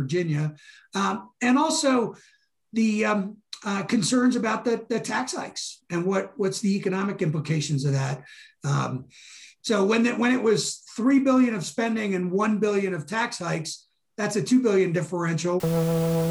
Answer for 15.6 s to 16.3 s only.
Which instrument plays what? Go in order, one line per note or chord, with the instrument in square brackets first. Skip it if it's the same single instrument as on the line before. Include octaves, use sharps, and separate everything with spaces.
[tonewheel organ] E3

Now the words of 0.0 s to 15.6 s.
Virginia, um, and also the um, uh, concerns about the, the tax hikes and what what's the economic implications of that. Um, so when that when it was three billion of spending and one billion of tax hikes, that's a two billion differential.